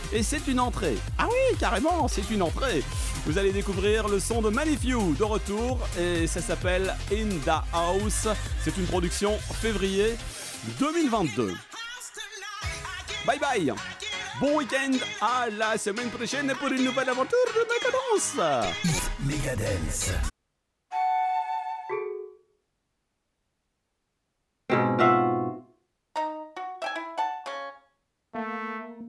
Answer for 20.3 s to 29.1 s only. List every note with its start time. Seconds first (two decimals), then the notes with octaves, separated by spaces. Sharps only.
20.91 F#5 A5
21.90 F#4 G#4 A4
24.70 G#2 B2 C4
24.99 F4 F#4 E5 F5
26.16 D#4 A#5
26.56 F#4
26.82 E5 G5 G#5
26.96 E4
27.18 F#5 A5
27.46 C#3 C#4
28.35 A3 A#3